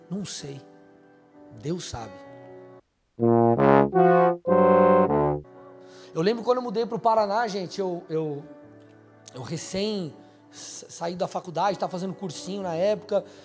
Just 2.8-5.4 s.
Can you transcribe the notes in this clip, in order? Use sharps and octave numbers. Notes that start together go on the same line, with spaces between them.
A#2
C#2
F3 F#4
G2 F#3 C5
D2 D3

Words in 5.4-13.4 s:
Eu lembro quando eu mudei para o Paraná, gente, eu, eu, eu recém saí da faculdade, estava fazendo cursinho na época